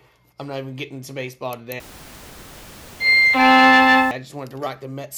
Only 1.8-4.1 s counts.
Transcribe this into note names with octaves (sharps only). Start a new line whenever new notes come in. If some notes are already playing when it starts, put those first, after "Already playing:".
C7
C4 A5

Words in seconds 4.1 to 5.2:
I just wanted to rock the Mets.